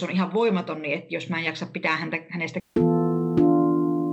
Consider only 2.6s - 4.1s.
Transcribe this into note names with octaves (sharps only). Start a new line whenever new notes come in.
E3 B3 F4 A4
D4 F4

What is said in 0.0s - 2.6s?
on ihan voimaton, niin että jos mä en jaksa pitää häntä, hänestä